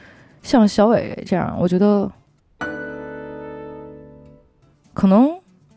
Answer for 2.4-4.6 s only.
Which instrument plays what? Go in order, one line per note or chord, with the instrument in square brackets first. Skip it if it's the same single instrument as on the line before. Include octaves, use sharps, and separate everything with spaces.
[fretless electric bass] D2 C4 [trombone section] D#4 A4 [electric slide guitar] B4 D5 [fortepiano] F#6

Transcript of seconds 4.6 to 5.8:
可能